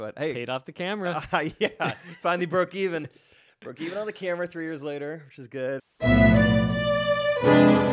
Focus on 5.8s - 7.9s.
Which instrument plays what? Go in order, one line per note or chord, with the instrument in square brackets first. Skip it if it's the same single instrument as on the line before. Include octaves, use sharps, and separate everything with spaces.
[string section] B1 A2 F3 B3 E5
D5
D5
F2 C3 G#3 D4 B4